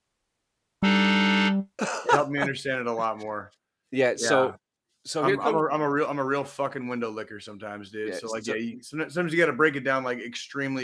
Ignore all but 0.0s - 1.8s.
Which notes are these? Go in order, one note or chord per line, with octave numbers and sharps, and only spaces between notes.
G3 D4 D#4 A4